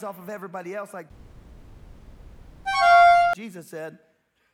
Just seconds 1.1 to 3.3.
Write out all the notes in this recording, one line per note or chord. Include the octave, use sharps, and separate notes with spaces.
G5
C#6
F5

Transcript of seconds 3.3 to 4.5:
Jesus said,